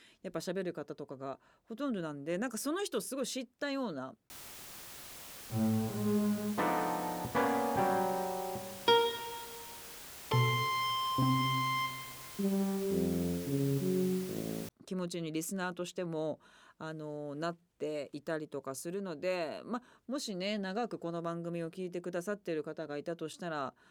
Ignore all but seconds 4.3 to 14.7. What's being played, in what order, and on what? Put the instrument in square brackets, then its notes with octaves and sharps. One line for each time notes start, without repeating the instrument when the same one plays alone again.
[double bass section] A2
G#3
[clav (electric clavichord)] F3 B3 D4 D#4 A4 D5
A#3 B3 C#4 B4 D5
F#3 G3 G5
[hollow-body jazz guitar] A#4
[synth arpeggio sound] B2 A4 [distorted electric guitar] C6
[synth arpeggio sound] C3 C4
[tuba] G3
F2
C#3
F#3
A1